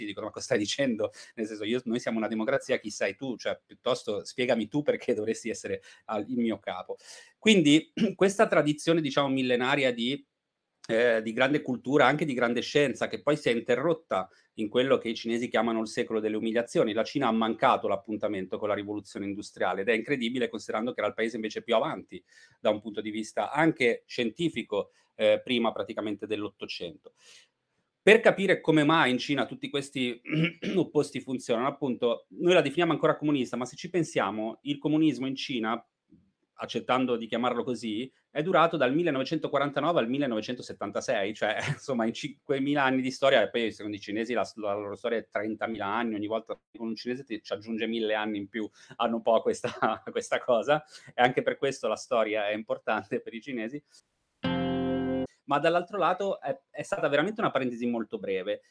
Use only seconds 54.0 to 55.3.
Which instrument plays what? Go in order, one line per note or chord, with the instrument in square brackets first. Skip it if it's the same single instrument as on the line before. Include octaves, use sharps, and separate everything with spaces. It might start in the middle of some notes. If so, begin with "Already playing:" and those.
[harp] F1 [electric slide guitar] C4